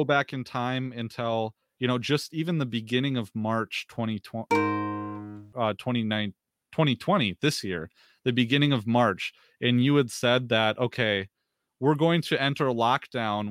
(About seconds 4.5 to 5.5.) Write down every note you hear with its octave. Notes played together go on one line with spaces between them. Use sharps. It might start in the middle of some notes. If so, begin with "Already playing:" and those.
G#2 A#4 C5